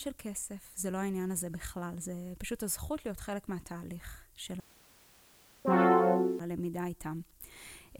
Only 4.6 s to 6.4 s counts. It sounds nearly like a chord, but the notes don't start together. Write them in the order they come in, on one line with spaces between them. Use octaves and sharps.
C4 F#3 F#4 F4 A4